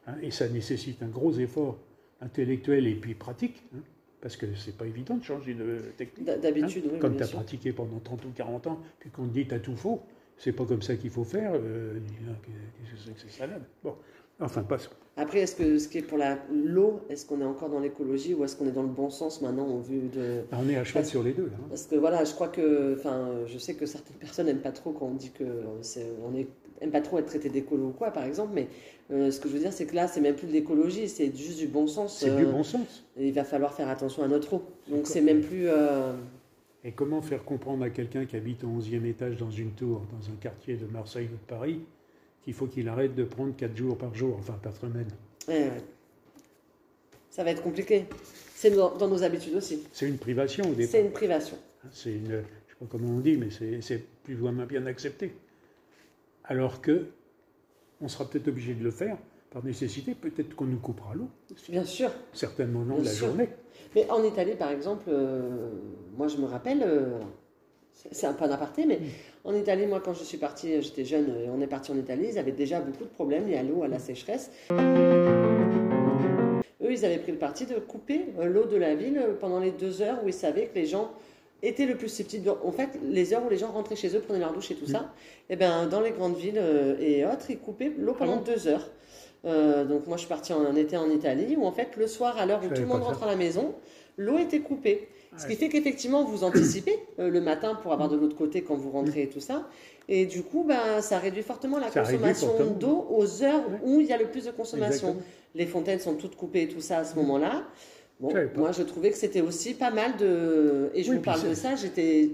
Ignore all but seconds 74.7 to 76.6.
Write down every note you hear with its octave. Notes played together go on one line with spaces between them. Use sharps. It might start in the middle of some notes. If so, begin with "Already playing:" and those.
Already playing: F3
C4
F3
F3
A#2
A3
F#3
F#3
C3
C#3
F#3
A#3